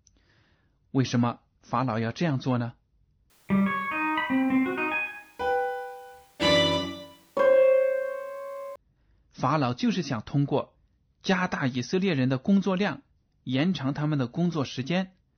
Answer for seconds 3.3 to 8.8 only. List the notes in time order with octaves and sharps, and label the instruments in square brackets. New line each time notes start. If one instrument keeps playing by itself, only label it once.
[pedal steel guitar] G3
C#5
D#4
B5
C4
C4
F#4
D#4
G#5
[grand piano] B4 G5
[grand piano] F#2 E3 D4 [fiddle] D5 B5
[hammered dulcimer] C5 C#5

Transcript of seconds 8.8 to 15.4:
法老就是想通过加大以色列人的工作量，延长他们的工作时间，